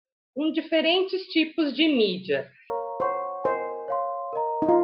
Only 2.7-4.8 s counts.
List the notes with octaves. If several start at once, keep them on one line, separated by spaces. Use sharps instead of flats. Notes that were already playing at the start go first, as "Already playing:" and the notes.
Already playing: A#4 C#5 F5 A#5 C#6
C5 C#5 F#5 C#6
A#4 C5 D#5 G#5
C#5 F5 C6
A#4 D#5 A#5
D#4
F4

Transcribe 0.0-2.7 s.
com diferentes tipos de mídia.